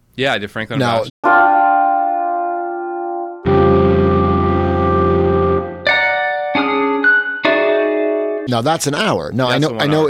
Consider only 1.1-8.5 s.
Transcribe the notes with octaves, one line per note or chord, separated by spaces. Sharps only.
D4 F4 G5
F2 C#3 F3 G3 G4
D5 F#5 A#5
C#4 D4 G#4 D#6 F6
F#6
D#4 F#4 G#4 D5 E5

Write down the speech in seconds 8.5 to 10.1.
now that's an hour. No, I know, I know hour.